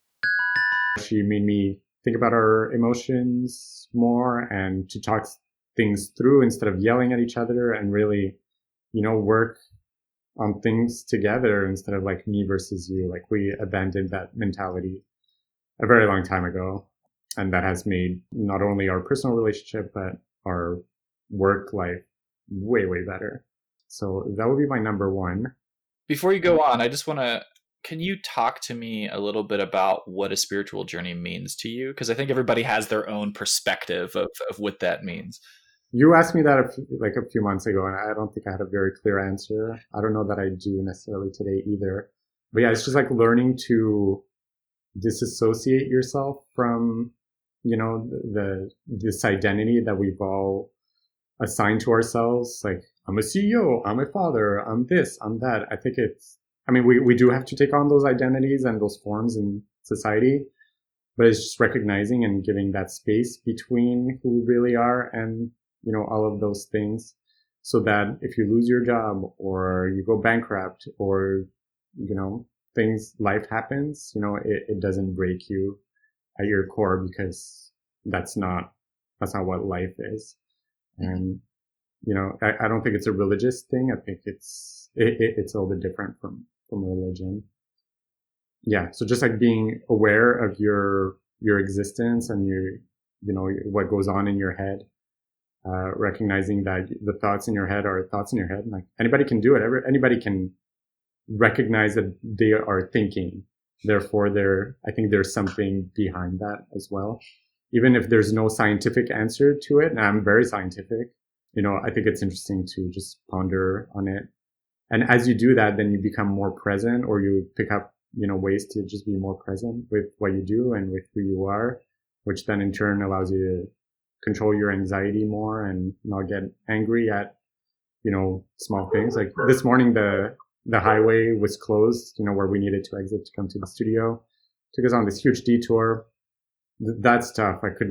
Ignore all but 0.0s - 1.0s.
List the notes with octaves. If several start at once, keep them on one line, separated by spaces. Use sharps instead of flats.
F#6 G#6
B5
B5 A6
B5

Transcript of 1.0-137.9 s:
she made me think about our emotions more and to talk things through instead of yelling at each other and really you know work on things together instead of like me versus you like we abandoned that mentality a very long time ago and that has made not only our personal relationship but our work life way, way better. So that would be my number one. Before you go on, I just want to can you talk to me a little bit about what a spiritual journey means to you? Because I think everybody has their own perspective of, of what that means. You asked me that a few, like a few months ago, and I don't think I had a very clear answer. I don't know that I do necessarily today either. But yeah, it's just like learning to disassociate yourself from, you know, the this identity that we've all assigned to ourselves like i'm a ceo i'm a father i'm this i'm that i think it's i mean we, we do have to take on those identities and those forms in society but it's just recognizing and giving that space between who we really are and, you know, all of those things so that if you lose your job or you go bankrupt or, you know, things, life happens, you know, it, it doesn't break you at your core because that's not, that's not what life is. And, you know, I, I don't think it's a religious thing. I think it's, it, it, it's a little bit different from, from religion. Yeah. So just like being aware of your, your existence and your, you know, what goes on in your head uh, recognizing that the thoughts in your head are thoughts in your head. Like anybody can do it. Anybody can recognize that they are thinking. Therefore, there, I think there's something behind that as well. Even if there's no scientific answer to it, and I'm very scientific, you know, I think it's interesting to just ponder on it. And as you do that, then you become more present or you pick up, you know, ways to just be more present with what you do and with who you are, which then in turn allows you to control your anxiety more and not get angry at, you know, small things. Like this morning, the, the highway was closed, you know, where we needed to exit to come to the studio. Took us on this huge detour. Th- that stuff, I could